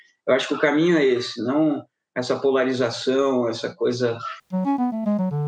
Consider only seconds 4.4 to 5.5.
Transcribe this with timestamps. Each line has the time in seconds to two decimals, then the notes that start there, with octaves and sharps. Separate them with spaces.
4.53 F#3
4.65 C#4
4.78 B3
4.92 A3
5.06 G#3
5.18 F#3
5.31 D3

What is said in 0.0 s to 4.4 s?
Eu acho que o caminho é esse, não essa polarização, essa coisa